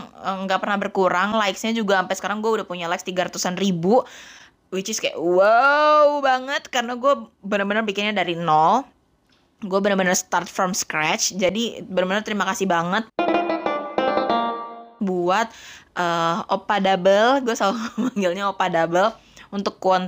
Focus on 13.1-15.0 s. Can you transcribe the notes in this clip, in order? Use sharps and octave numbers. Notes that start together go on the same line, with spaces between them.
F4
E4
F4
E4
D4
C4
D4
C4
A#3